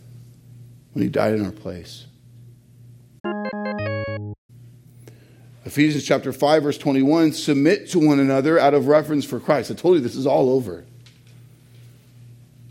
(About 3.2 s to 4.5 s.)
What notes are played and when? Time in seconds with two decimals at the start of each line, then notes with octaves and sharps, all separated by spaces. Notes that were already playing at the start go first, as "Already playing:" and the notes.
3.24 G#3 F4
3.45 C5
3.53 G#3
3.65 C5
3.79 G#2 D#5
3.86 C#5
4.07 G#2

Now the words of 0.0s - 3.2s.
when he died in our place.